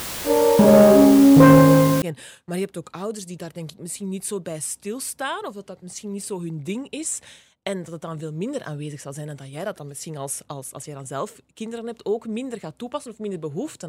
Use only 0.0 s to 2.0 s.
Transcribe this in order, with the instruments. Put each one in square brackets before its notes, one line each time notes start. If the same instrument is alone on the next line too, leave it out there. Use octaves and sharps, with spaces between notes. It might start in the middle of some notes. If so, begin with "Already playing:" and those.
[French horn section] D4 A#4 C#5
[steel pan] G#3 [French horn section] G4 C#5
[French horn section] C#4
[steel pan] D#3 C5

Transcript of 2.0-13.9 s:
En, maar je hebt ook ouders die daar denk ik misschien niet zo bij stilstaan of dat dat misschien niet zo hun ding is. En dat het dan veel minder aanwezig zal zijn en dat jij dat dan misschien als, als, als jij dan zelf kinderen hebt ook minder gaat toepassen of minder behoefte